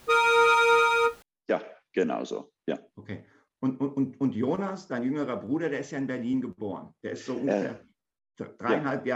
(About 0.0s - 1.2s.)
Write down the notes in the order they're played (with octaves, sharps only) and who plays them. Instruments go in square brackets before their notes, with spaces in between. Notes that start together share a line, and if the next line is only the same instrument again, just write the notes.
[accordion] A#4 D#6